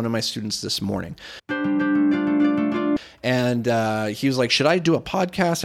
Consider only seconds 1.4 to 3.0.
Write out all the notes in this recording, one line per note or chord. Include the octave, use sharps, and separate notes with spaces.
D4 G4 C5
G3
D4 G4 C5
A3
D4 F4 D5
A3
D4 F4 D5
A3
D4 F4 D5